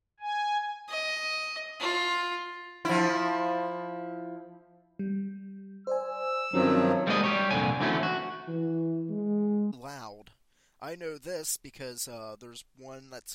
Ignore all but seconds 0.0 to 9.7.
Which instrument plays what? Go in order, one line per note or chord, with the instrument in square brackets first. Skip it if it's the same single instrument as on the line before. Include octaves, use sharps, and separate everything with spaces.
[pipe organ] G#5
[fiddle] D#5
F4
[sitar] F3 E4
[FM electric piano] G3
[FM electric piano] C5 D5 G#5 [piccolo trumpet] E6
[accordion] G2 D#3 F3 [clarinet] F#3 [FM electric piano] C4 C#4 F#4
[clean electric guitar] G3 G#3 A#3 B3 E4 D#5
G3 G4 C#5
C2 F2 A#2 D3 G#5
D3 E3 F#3 A3 C4 C#4
F#4
[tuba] E3
G#3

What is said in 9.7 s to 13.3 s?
loud. I know this because uh, there's one that's